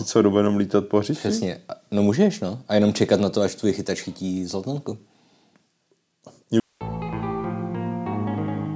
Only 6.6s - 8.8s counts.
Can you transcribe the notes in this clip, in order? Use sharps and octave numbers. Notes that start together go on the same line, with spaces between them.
A1 A4
G#4
A2
G4
F3
A#3
G#2 F#4
C#4
D#3
C#4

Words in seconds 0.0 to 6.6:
No. celou dobu jenom lítat po hřišti. Přesně. A- No můžeš, no. A jenom čekat na to, až tvůj chytač chytí zlatanku. Mě